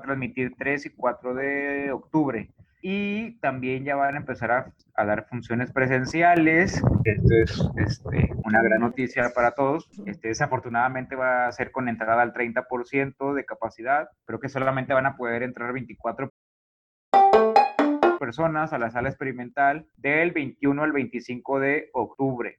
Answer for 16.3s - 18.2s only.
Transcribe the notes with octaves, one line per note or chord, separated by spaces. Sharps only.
G4
A3
G#5
D4
F4